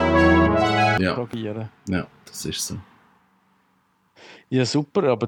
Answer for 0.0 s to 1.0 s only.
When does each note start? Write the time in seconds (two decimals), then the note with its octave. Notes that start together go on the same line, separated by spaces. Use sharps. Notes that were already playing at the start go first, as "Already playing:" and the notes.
Already playing: E2 D#3 F#3 E4
0.13 C#5
0.44 A2 G#3
0.54 E5
0.61 F#5
0.76 G#5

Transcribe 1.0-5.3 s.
Ja. kannst agieren Ja, das ist so. Ja, super, aber